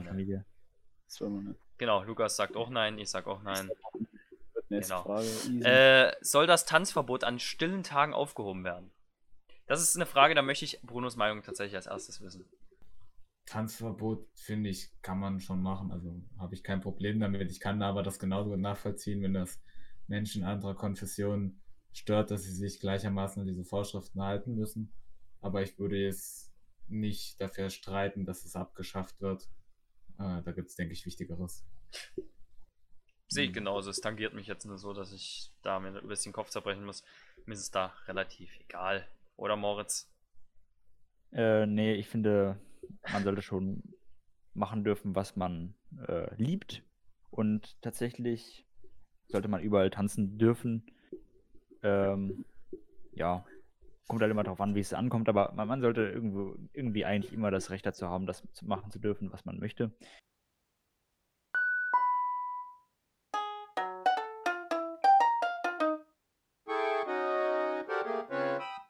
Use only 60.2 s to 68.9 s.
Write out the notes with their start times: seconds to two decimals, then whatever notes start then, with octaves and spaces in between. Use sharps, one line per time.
61.55 F#6
61.94 B5
63.34 G#4
63.77 F#3
64.06 F#5
64.17 A4
64.46 F4
64.71 E4
65.04 G5
65.20 A#5
65.42 F5
65.64 F4
65.80 D#4
66.68 E4 G#4 A4 G5 C#6
67.07 C#4 D#4 F#4 D#5
67.89 F#4 G4 A4 A#4 C5 D5
68.05 A3 A#3 G4 G#4
68.30 C#3 C4 C#4 F4 B4 C#5
68.59 G5 B5 D#6 E6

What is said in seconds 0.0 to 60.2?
Familie. Das wollen wir nicht. Genau, Lukas sagt auch nein, ich sag auch nein. Nächste Genau. Frage. Äh, soll das Tanzverbot an stillen Tagen aufgehoben werden? Das ist eine Frage, da möchte ich Brunos Meinung tatsächlich als erstes wissen. Tanzverbot, finde ich, kann man schon machen. Also habe ich kein Problem damit. Ich kann aber das genauso gut nachvollziehen, wenn das Menschen anderer Konfessionen stört, dass sie sich gleichermaßen an diese Vorschriften halten müssen. Aber ich würde jetzt nicht dafür streiten, dass es abgeschafft wird. Äh, da gibt es, denke ich, Wichtigeres. Sehe ich Mhm. genauso. Es tangiert mich jetzt nur so, dass ich da mir ein bisschen den Kopf zerbrechen muss. Mir ist es da relativ egal. Oder Moritz? Äh, nee, ich finde, man sollte schon machen dürfen, was man äh, liebt. Und tatsächlich sollte man überall tanzen dürfen. Ähm, ja, kommt halt immer darauf an, wie es ankommt, aber man, man sollte irgendwo, irgendwie eigentlich immer das Recht dazu haben, das zu machen zu dürfen, was man möchte.